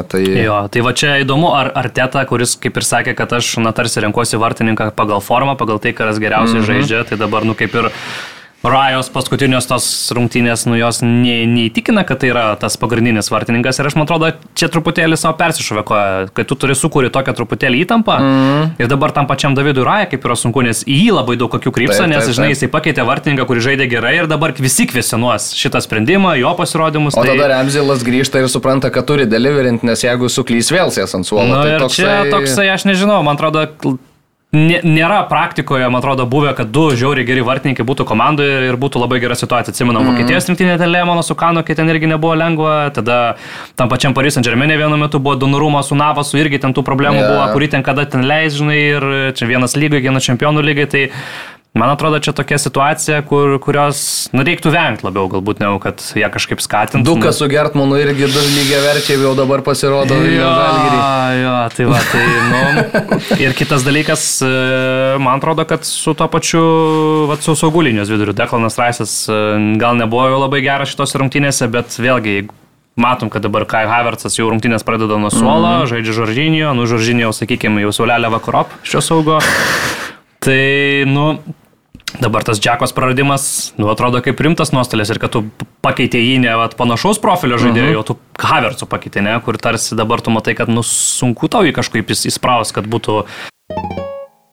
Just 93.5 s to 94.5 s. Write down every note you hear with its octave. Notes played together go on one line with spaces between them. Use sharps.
D#5
A5
G#5
G5
C#5